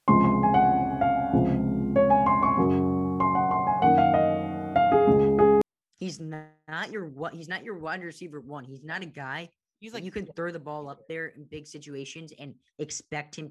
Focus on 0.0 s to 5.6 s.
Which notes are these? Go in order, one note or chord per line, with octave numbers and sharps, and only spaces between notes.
C#2 C3 F3 G#3 C6
C6
G#5
F#5
F5
C#2 C3 F3 G#3
C#5
G#5
C6
C#6
F#2 C#3 F#3
C6
F#5
C6
G#5
F#2 D#3 A#3 F#5
F5
D#5
F5
G#4
C#2 C#3 G#3
G#4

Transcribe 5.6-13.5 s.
he's not, your what he's not your wide receiver one. He's not a guy He's like you can throw the ball up there in big situations and expect him